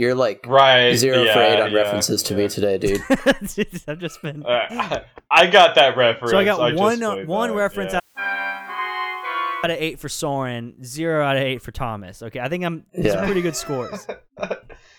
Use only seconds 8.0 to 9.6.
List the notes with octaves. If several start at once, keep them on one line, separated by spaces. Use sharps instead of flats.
G3 C4 C#4 F5 G5
F#4 G#4 C6
E4 F4 B4 C5 C#6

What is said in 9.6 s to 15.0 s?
out of 8 for Soren, 0 out of 8 for Thomas. Okay, I think I'm these are Yeah. pretty good scores.